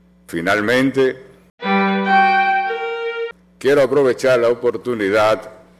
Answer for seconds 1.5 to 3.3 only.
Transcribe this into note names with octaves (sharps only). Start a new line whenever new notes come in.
G3 B4
F#4 G5
A#4